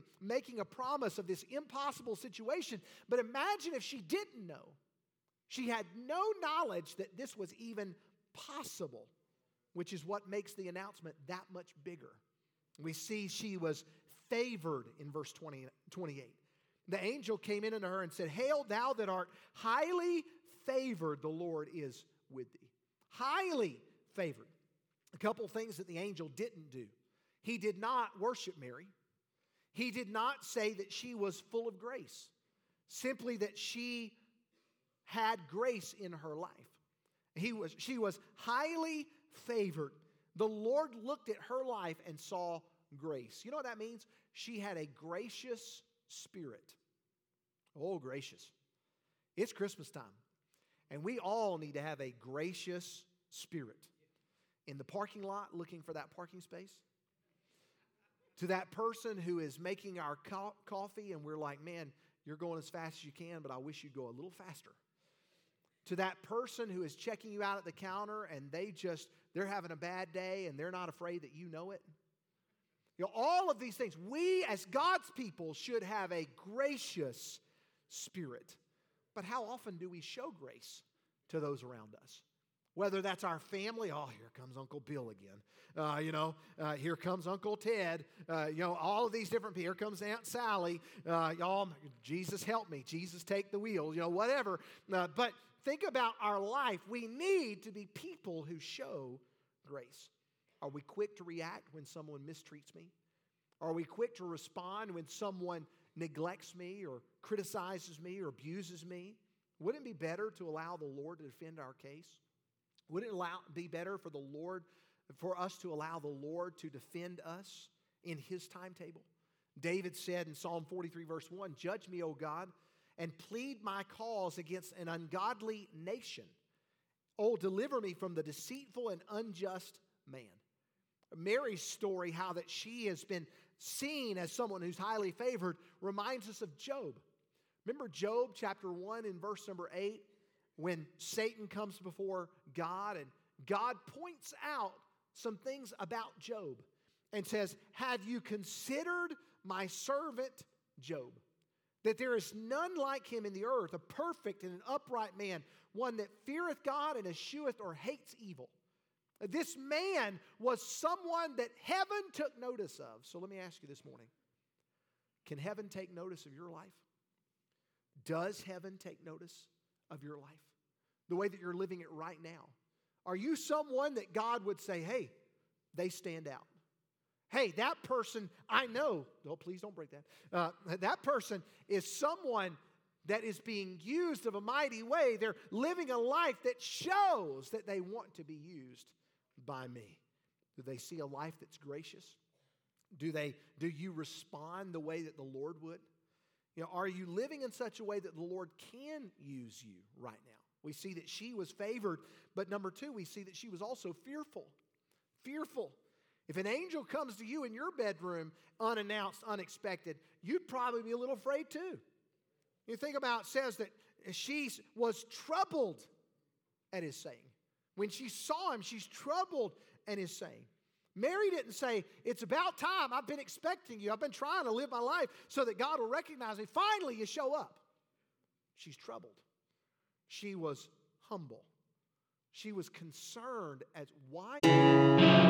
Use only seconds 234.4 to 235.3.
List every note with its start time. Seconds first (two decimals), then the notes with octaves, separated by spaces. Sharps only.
234.43 C#3 E3
234.98 F3 F#3 E4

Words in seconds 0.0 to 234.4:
and making a promise of this impossible situation. But imagine if she didn't know. She had no knowledge that this was even possible, which is what makes the announcement that much bigger. We see she was favored in verse 20, 28. The angel came in unto her and said, Hail, thou that art highly favored, the Lord is with thee. Highly favored. A couple things that the angel didn't do. He did not worship Mary. He did not say that she was full of grace, simply that she had grace in her life. He was, she was highly favored. The Lord looked at her life and saw grace. You know what that means? She had a gracious spirit. Oh, gracious. It's Christmas time. And we all need to have a gracious spirit. In the parking lot looking for that parking space, to that person who is making our co- coffee and we're like, man, you're going as fast as you can, but I wish you'd go a little faster. To that person who is checking you out at the counter and they just, they're having a bad day and they're not afraid that you know it. You know, all of these things, we as God's people should have a gracious spirit. But how often do we show grace to those around us? Whether that's our family, oh, here comes Uncle Bill again. Uh, you know, uh, here comes Uncle Ted. Uh, you know, all of these different people. Here comes Aunt Sally. Uh, y'all, Jesus help me. Jesus take the wheel. You know, whatever. Uh, but think about our life. We need to be people who show grace. Are we quick to react when someone mistreats me? Are we quick to respond when someone neglects me or criticizes me or abuses me? Wouldn't it be better to allow the Lord to defend our case? Wouldn't it allow, be better for the Lord, for us to allow the Lord to defend us in His timetable? David said in Psalm 43, verse 1 Judge me, O God, and plead my cause against an ungodly nation. Oh, deliver me from the deceitful and unjust man. Mary's story, how that she has been seen as someone who's highly favored, reminds us of Job. Remember Job chapter 1 in verse number 8 when Satan comes before God and God points out some things about Job and says, Have you considered my servant Job? That there is none like him in the earth, a perfect and an upright man, one that feareth God and escheweth or hates evil. This man was someone that heaven took notice of. So let me ask you this morning can heaven take notice of your life? Does heaven take notice of your life? The way that you're living it right now? Are you someone that God would say, hey, they stand out? Hey, that person, I know, oh, please don't break that. Uh, that person is someone that is being used of a mighty way. They're living a life that shows that they want to be used by me? Do they see a life that's gracious? Do, they, do you respond the way that the Lord would? You know, are you living in such a way that the Lord can use you right now? We see that she was favored, but number two, we see that she was also fearful. Fearful. If an angel comes to you in your bedroom unannounced, unexpected, you'd probably be a little afraid too. You think about says that she was troubled at his saying. When she saw him, she's troubled and is saying, Mary didn't say, It's about time. I've been expecting you. I've been trying to live my life so that God will recognize me. Finally, you show up. She's troubled. She was humble. She was concerned as why